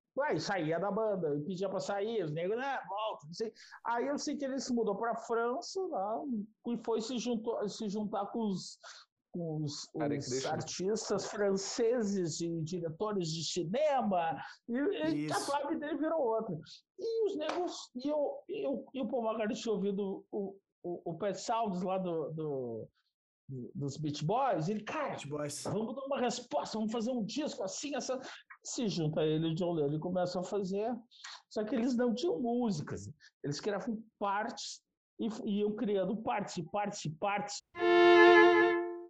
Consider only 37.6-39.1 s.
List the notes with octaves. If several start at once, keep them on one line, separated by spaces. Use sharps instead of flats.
F4 A4